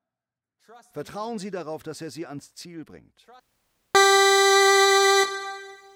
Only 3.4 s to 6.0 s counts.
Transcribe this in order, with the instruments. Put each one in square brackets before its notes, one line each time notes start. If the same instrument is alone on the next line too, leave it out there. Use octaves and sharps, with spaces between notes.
[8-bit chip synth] G4 B6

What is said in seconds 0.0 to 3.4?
Vertrauen Sie darauf, dass er Sie ans Ziel bringt.